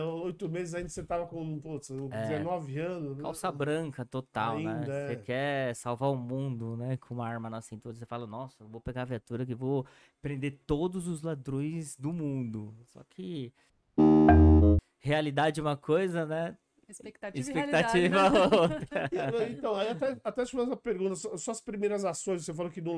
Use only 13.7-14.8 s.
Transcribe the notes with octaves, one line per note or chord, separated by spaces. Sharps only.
D#2
E2
G#2